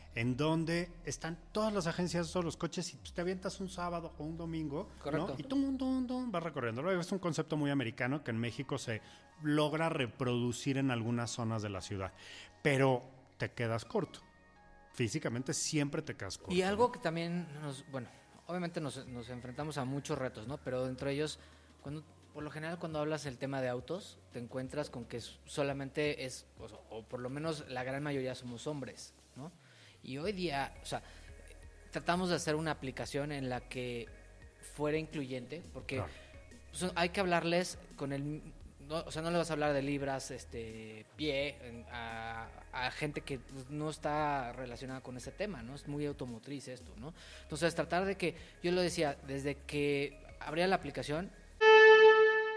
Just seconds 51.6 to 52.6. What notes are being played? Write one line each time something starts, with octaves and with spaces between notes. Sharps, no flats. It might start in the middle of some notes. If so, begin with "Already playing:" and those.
Already playing: A4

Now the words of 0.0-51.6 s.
en donde están todas las agencias, todos los coches y pues, te avientas un sábado o un domingo Correcto. ¿no? y tum, tum, tum, vas recorriendo. Es un concepto muy americano que en México se logra reproducir en algunas zonas de la ciudad, pero te quedas corto. Físicamente siempre te quedas corto. Y algo que también nos, bueno, obviamente nos, nos enfrentamos a muchos retos, ¿no? Pero dentro de ellos, cuando por lo general cuando hablas el tema de autos, te encuentras con que solamente es, o, o, por lo menos la gran mayoría somos hombres, ¿no? Y hoy día, o sea, tratamos de hacer una aplicación en la que fuera incluyente, porque claro. pues, hay que hablarles con el... No, o sea, no le vas a hablar de libras, este, pie, a, a gente que pues, no está relacionada con ese tema, ¿no? Es muy automotriz esto, ¿no? Entonces, tratar de que, yo lo decía, desde que abría la aplicación,